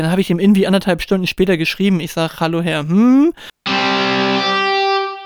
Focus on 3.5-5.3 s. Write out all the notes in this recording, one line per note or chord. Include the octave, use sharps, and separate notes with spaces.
G3 C4
G4